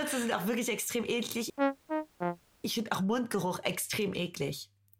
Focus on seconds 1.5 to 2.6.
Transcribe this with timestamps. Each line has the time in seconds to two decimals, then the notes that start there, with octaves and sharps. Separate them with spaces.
1.59 C#4
1.90 D#4
2.20 F3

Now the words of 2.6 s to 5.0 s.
Ich finde auch Mundgeruch extrem eklig.